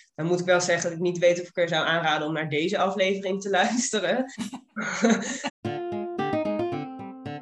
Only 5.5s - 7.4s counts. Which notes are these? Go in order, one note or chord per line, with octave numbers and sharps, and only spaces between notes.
D3 F4
G#3
D3 G4
D#4
G#3 D#4
F4
D3 C4
G3
D3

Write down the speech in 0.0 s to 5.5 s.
Dan moet ik wel zeggen dat ik niet weet of ik er zou aanraden om naar deze aflevering te luisteren.